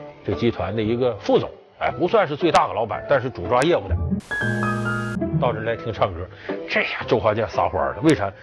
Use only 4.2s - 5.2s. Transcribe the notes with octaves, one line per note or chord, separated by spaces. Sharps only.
G#6
A#2 G#3 G6
D#6
F6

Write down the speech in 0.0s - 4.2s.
这集团的一个副总，哎，不算是最大的老板，但是主抓业务的，